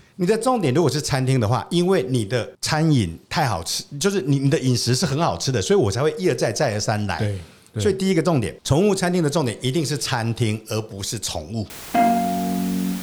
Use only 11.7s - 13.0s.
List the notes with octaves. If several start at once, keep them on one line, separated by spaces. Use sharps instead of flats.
F#2 A#3 F5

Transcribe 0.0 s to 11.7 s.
你的重点如果是餐厅的话，因为你的餐饮太好吃，就是你你的饮食是很好吃的，所以我才会一而再再而三来。对，所以第一个重点，宠物餐厅的重点一定是餐厅，而不是宠物。